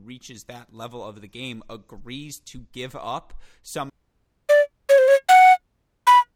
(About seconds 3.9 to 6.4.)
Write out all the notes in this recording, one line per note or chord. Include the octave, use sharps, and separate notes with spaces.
D5
C#5
C5
C#5
F#5
B5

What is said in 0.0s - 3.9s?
reaches that level of the game agrees to give up some